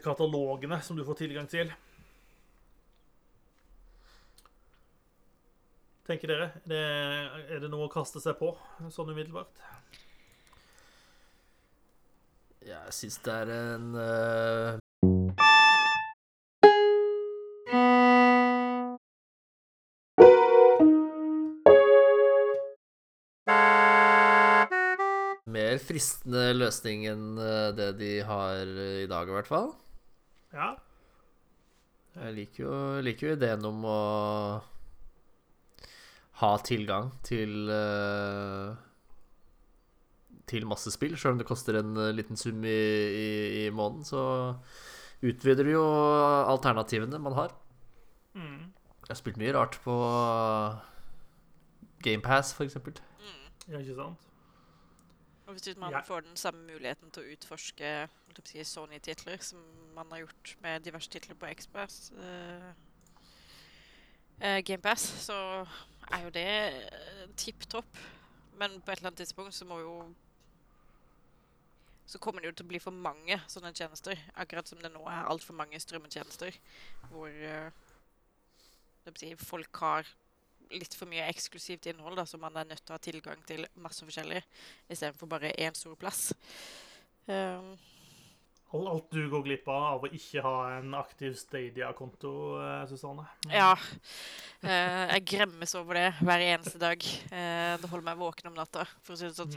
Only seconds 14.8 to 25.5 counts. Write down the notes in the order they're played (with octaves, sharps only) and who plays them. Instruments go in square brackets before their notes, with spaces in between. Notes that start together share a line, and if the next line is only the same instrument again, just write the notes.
[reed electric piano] F#2
[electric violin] A5 [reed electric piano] D6
[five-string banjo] G#4
[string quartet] B3
[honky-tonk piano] F#4 A#4 B4
D#4
G#4 C#5
[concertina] G#3 A4 C#5 F5 F#5
F#4
G4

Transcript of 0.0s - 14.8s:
katalogene som du får tilgang til. Tenker dere? Er det, er det noe å kaste seg på sånn umiddelbart? Jeg syns det er en uh,